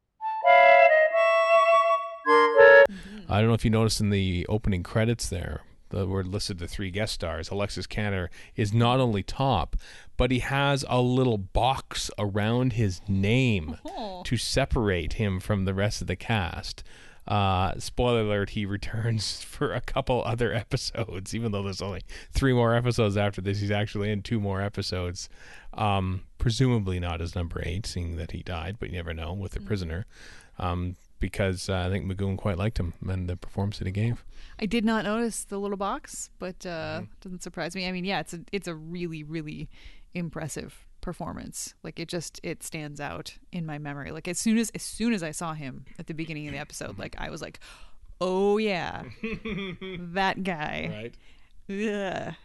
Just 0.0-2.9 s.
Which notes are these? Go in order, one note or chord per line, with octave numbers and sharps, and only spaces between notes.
A5
C#5 E5 F5 B5
D#5
E5 C#6
D4 A#4 C6 G#6
A4 A#4 C#5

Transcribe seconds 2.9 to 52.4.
Mm-hmm. I don't know if you noticed in the opening credits there. The word listed the three guest stars. Alexis Kanner is not only top, but he has a little box around his name Oh. to separate him from the rest of the cast. Uh, spoiler alert: He returns for a couple other episodes, even though there's only three more episodes after this. He's actually in two more episodes, um, presumably not as number eight, seeing that he died, but you never know with the prisoner. Um, because uh, I think McGoohan quite liked him and the performance that he gave. I did not notice the little box, but uh, Mm-hmm. doesn't surprise me. I mean, yeah, it's a it's a really really impressive performance. Like it just it stands out in my memory. Like as soon as as soon as I saw him at the beginning of the episode, like I was like, oh yeah, that guy. Right. Ugh.